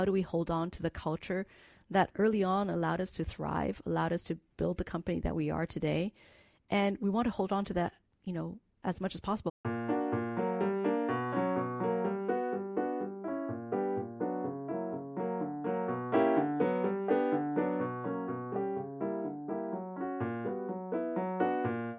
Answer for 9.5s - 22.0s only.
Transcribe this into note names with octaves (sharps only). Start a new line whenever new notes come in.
A#2
A#3 D4 F#4
A#2
F#3 A#3
G3
A#3 D4
B2
F#3 C#4
B2
F#3 A#3
G3
B3 F#4
G3
B3 D4 F#4
G3
C#4 E4
A#2
G3 B3 D4 G4
A#2
F#3 B3 D4 F#4
C#3
F#3 A#3 E4
C#3
F#3 A#3
D3
F#3 A#3
B2
A#3 C#4 E4 G4
D3
F#3 B3
G3
B3 D4 G4
D3
F#3 B3 D4
B2
F#3 A#3 C#4
B2
G3 C#4 G4
C#3
G3 A#3 E4
D3
G3 A#3 E4 G4
F#3
C#4 F#4
A#2
G3 B3 F#4
F#3
B3 E4
F#3
B3 D4 F#4
A#2